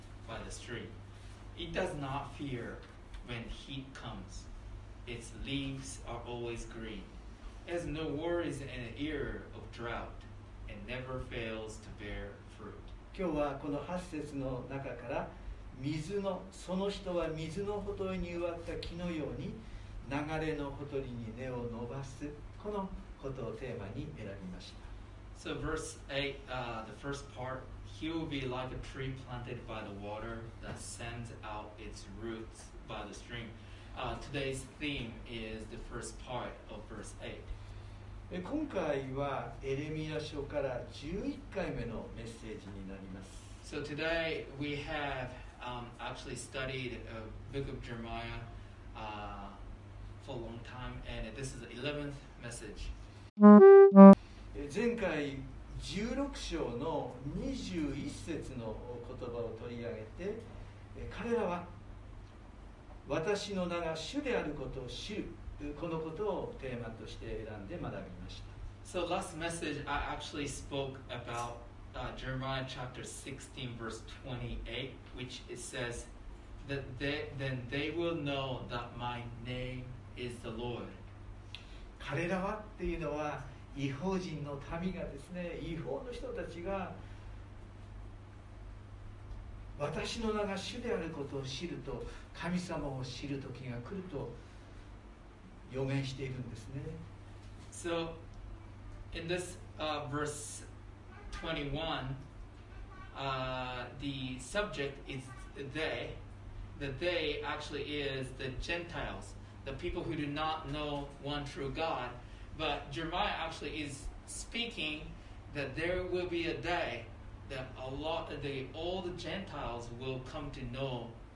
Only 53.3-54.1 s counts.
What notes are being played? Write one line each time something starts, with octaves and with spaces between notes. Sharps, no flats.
G#3
G4
G3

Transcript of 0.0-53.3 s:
by the stream. It does not fear when heat comes. Its leaves are always green. It has no worries in an era of drought and never fails to bear fruit. 今日はこの8節の中から 水のその人は水のほとりに植わった木のように流れのほとりに根を伸ばすこのことをテーマに選びました So, verse 8, uh, the first part, he will be like a tree planted by the water that sends out its roots by the stream. Uh, today's theme is the first part of verse 8. え今回はエレミヤ書から11回目のメッセージになります So, today we have um, actually studied a book of Jeremiah uh, for a long time, and this is the 11th message.